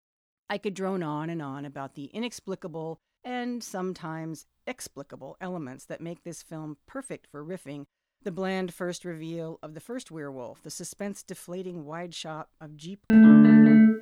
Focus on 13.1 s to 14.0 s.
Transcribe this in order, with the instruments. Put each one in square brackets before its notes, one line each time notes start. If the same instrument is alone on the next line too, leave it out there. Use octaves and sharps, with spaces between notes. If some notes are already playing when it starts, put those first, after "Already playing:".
Already playing: [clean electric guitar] A3
D3
A3
A3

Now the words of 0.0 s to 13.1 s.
I could drone on and on about the inexplicable and sometimes explicable elements that make this film perfect for riffing the bland first reveal of the first werewolf, the suspense deflating wide shot of Jeep